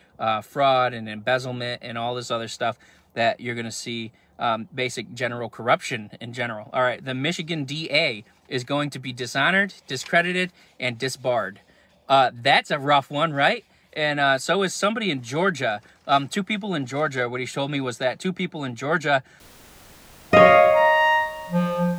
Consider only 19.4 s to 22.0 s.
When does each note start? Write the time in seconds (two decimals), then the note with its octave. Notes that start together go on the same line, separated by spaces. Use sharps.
20.33 C#5 D#5 F5
20.74 A#5
21.50 F3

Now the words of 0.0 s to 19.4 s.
uh, fraud and embezzlement and all this other stuff that you're going to see um, basic general corruption in general. All right, the Michigan DA is going to be dishonored, discredited, and disbarred. Uh, that's a rough one, right? And uh, so is somebody in Georgia. Um, two people in Georgia. What he showed me was that two people in Georgia,